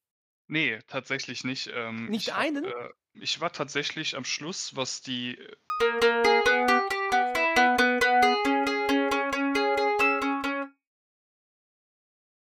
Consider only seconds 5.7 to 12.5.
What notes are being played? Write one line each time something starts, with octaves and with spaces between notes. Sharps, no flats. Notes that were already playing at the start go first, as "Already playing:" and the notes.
Already playing: D#6
A#3
A#3
G#4
B3
G4
G4
B3
E4
B3
B3
B3
G#4
C#4
G#4
C#4
C#4
C#4
G#4
G#4
C#4 E6
C#4
C#4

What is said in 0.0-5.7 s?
Nee, tatsächlich nicht. Ähm, nicht ich einen? Hab, äh, ich war tatsächlich am Schluss, was die